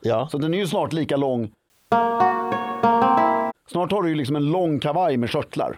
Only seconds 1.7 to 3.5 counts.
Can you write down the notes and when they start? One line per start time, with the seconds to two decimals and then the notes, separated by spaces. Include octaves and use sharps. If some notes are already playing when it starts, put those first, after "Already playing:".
1.92 A#3
2.20 F#4
2.52 C#5
2.83 A#3
3.02 C4
3.17 E4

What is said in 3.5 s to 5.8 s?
snart har du ju liksom en lång kavaj med körtlar.